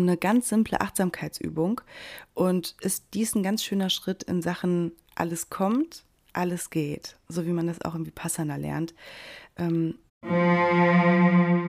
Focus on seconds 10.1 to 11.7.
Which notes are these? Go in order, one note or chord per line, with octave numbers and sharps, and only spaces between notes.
F3